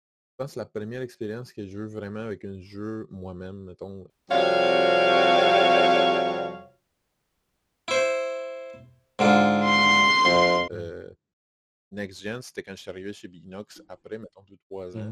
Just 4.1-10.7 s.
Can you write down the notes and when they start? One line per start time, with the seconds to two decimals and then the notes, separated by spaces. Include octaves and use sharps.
4.31 F2 C3 G3 F#4 C#5 F5
7.88 E4 C5
9.19 G#2 D3 F4
9.65 C6
10.25 F2